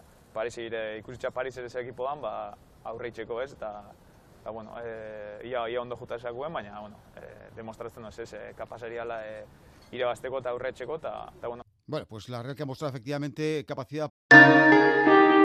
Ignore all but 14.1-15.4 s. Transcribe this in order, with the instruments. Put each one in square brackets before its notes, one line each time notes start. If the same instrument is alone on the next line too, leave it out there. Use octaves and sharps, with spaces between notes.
[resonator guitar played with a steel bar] C#3 D#4 [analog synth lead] A#4 [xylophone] A6
[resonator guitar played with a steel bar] G#4
[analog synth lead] D#4 [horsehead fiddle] G4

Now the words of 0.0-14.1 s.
Parisi ire, ikusitza Paris ere ekipoan, ba, aurreitzeko ez, eta, eta bueno, e, ia, ia ondo juta esakuen, baina, bueno, e, demostratzen ez, ez, e, kapaseriala e, irabazteko eta aurreitzeko, eta, eta bueno, Bueno, pues la Real que ha mostrado efectivamente capacidad